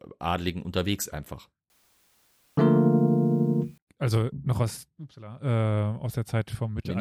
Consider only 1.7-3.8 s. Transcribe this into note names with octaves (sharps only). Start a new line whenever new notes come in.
D3 F3 A3 A#3 F4 A#4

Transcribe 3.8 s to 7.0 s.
Also noch aus, upsala, äh, aus der Zeit vom Nee, Mittelalter.